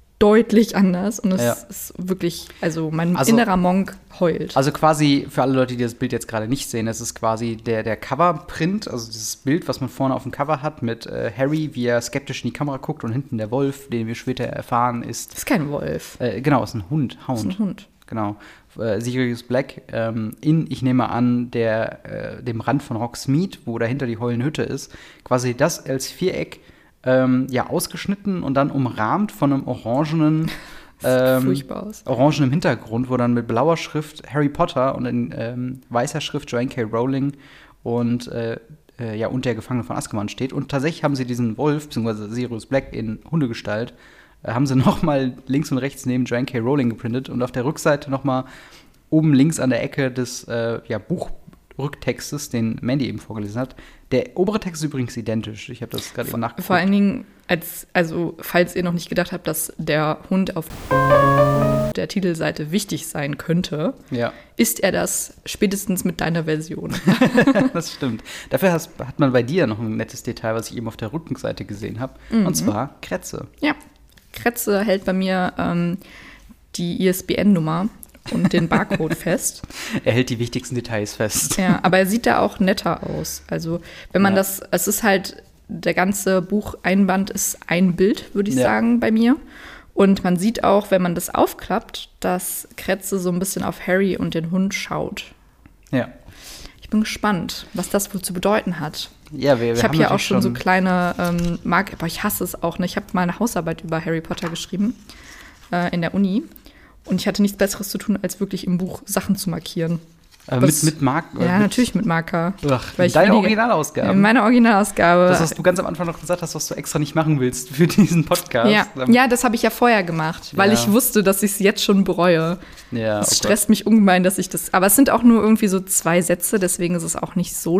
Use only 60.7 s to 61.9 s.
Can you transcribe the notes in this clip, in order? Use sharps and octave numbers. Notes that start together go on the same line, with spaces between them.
C#3 C5
D5
C#5
C#3
D5
A3
D#5